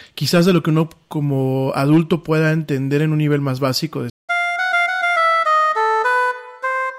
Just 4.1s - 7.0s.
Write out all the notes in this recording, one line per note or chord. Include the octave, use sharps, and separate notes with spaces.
F5
F#5
F5
F#5
F5
E5
D#5
A4
B4
C5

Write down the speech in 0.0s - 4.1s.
quizás de lo que uno como adulto pueda entender en un nivel más básico, de